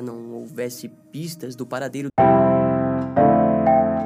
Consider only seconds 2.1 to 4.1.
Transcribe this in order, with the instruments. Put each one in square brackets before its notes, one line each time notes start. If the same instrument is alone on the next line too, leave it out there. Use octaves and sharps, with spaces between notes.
[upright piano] F2 C3 G3 C4 E4 [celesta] E5 G5
[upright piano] F2 D3 A3 C4 E4 [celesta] D5 F5
[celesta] E5 G5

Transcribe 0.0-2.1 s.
não houvesse pistas do paradeiro